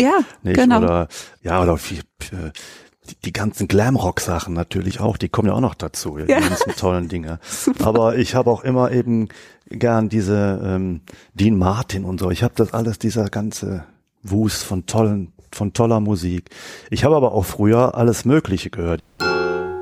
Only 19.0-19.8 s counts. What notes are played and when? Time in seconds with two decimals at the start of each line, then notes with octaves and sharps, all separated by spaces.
19.20 F2 F#4 G#5 A5 F6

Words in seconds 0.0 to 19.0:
Ja, nicht? genau. Oder, ja, oder viel, äh, die, die ganzen Glamrock-Sachen natürlich auch, die kommen ja auch noch dazu, ja, die ganzen tollen Dinge. Aber ich habe auch immer eben gern diese ähm, Dean Martin und so. Ich habe das alles, dieser ganze Wust von tollen, von toller Musik. Ich habe aber auch früher alles Mögliche gehört.